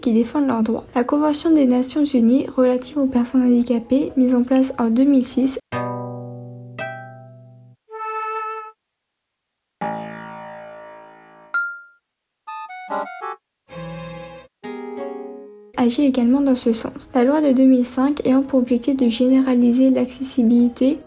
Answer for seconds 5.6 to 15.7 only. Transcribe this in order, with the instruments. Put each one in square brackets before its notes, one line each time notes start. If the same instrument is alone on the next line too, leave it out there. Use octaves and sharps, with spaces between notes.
[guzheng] B2 G3 B3
E5 G5
[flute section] A4
[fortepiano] A1 [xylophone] G#5
[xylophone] F6
[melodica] A5 D#6
F#5
G3 G#3 C#4 D4
F5 F#5
F#4 G4 A4 G#5
[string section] B1 E3 C5 C#5 G#5
[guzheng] G#3 G#4 A#4 [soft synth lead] B3 [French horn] G4
[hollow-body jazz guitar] C#4 F#4 C#5